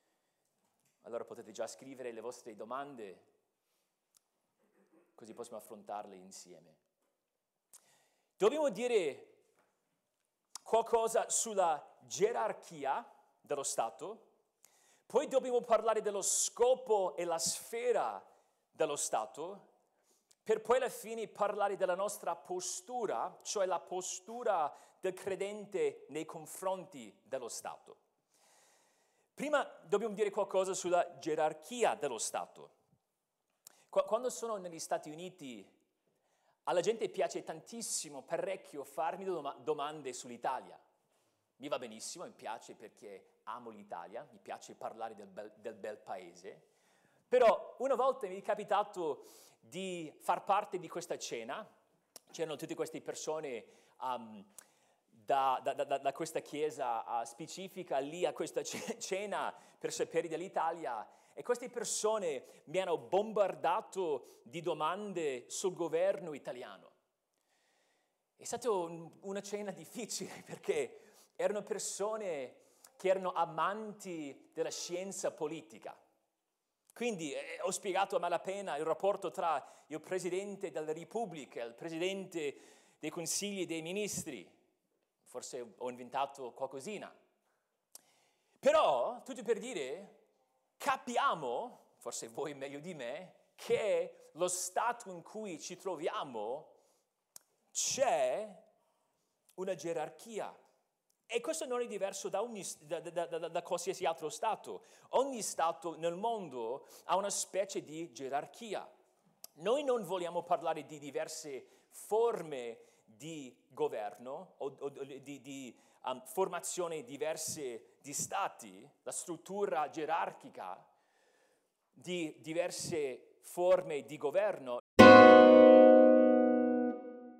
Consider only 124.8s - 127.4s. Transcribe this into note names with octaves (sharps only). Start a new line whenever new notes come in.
B3 D#4 F#4 C5